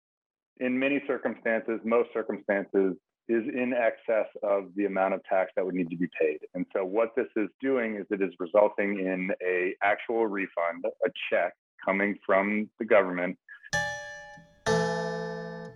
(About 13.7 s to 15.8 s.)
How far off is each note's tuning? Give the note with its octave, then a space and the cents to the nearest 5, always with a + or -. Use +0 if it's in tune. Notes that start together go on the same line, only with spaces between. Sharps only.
D5 +0 G#5 +0
E3 +35 A3 +0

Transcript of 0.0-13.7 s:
in many circumstances, most circumstances, is in excess of the amount of tax that would need to be paid. And so what this is doing is it is resulting in a actual refund, a check coming from the government